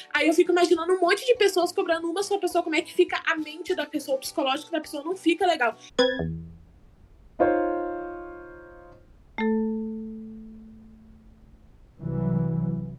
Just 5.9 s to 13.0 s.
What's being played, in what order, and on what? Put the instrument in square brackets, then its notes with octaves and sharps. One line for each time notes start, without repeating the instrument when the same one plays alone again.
[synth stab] C4 B4 G#6 A6
E2
[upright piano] D#4 F4 C5 C#5
[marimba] A3 A4
[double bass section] C2 E3 F#3